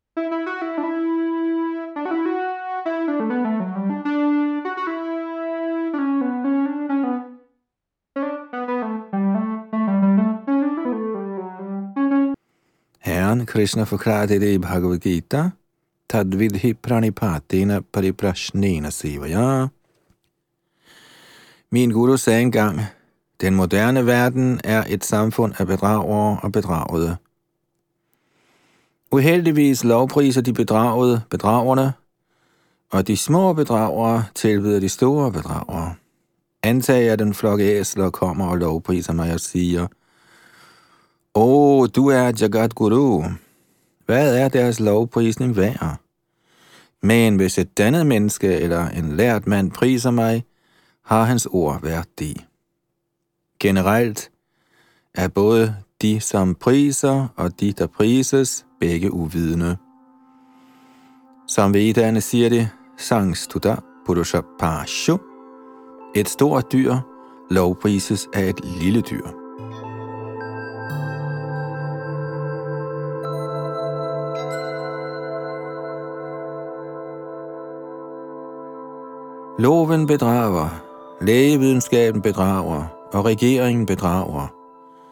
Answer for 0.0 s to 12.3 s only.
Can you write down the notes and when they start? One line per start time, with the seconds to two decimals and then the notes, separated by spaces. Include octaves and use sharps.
0.17 E4
0.31 E4
0.46 F#4
0.62 E4
0.78 D4
0.83 E4
1.96 D4
2.05 F#4
2.11 E4
2.26 F#4
2.86 E4
3.08 D4
3.20 A3
3.30 B3
3.45 A3
3.60 F#3
3.75 G3
3.90 D4
4.05 D4
4.65 F#4
4.77 F#4
4.87 E4
5.93 D4
5.98 C#4
6.21 B3
6.44 C#4
6.66 D4
6.89 C#4
7.04 B3
8.16 C#4
8.23 D4
8.53 B3
8.68 B3
8.82 A3
9.13 G3
9.35 A3
9.73 A3
9.87 G3
10.02 G3
10.17 A3
10.47 C#4
10.62 D4
10.77 E4
10.85 B3
10.92 A3
11.14 G3
11.37 F#3
11.59 G3
11.96 C#4
12.11 C#4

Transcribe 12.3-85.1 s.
Herren Krishna forklarer dette i Bhagavad Gita– tadvidhi pranipatina pariprashnena sivaya. Min guru sagde engang, den moderne verden er et samfund af bedragere og bedragede. Uheldigvis lovpriser de bedragede bedragerne, og de små bedragere tilbyder de store bedragere. Antag, at den flok æsler kommer og lovpriser mig og siger, Åh, oh, du er Jagat Guru. Hvad er deres lovprisning værd? Men hvis et dannet menneske eller en lært mand priser mig, har hans ord værdi. Generelt er både de, som priser, og de, der prises, begge uvidende. Som vedderne siger det, sangstuda, Purusha Pashu. Et stort dyr lovprises af et lille dyr. Loven bedrager, lægevidenskaben bedrager, og regeringen bedrager.